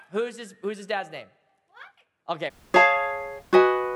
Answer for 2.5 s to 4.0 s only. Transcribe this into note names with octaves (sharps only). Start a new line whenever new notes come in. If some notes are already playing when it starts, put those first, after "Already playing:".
G#4 C#5 F5 A5
F#4 B4 D#5 G#5